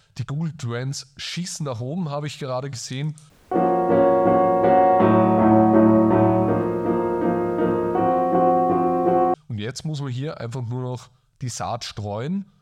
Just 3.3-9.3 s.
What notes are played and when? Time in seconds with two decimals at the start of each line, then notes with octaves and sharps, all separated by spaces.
3.51 F3 A#3 C#4 F#4
3.89 F3 A#3 C#4 F#4
4.25 F3 A#3 C#4 F#4
4.63 F3 A#3 C#4 F#4
4.99 A2 F#3 A3 D#4 F#4
5.37 A2 F#3 A3 D#4 F#4
5.73 A2 F#3 A3 D#4 F#4
6.10 A2 F#3 A3 D#4 F#4
6.48 F3 A#3 D#4
6.85 F3 A#3 D#4
7.21 F3 A#3 D#4
7.58 F3 A#3 D#4
7.95 F3 C4 F#4
8.32 F3 C4 F#4
8.70 F3 C4 F#4
9.06 F3 C4 F#4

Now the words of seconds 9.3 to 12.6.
Und jetzt muss man hier einfach nur noch die Saat streuen,